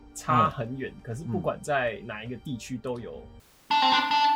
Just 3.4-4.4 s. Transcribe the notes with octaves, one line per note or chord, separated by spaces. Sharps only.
D4
C4
D4
D4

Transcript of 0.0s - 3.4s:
差嗯很远，可是不管在哪一个地区都有，